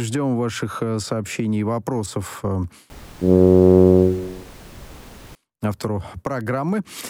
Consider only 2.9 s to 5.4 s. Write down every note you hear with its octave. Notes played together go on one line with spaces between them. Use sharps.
F#2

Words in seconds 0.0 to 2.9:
Ждем ваших э, сообщений и вопросов э,